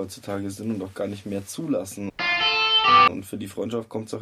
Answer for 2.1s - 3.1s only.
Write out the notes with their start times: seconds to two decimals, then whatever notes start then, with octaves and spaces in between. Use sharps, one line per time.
2.20 F4
2.41 A4
2.85 B3 G4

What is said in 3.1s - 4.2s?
Und für die Freundschaft kommt es auch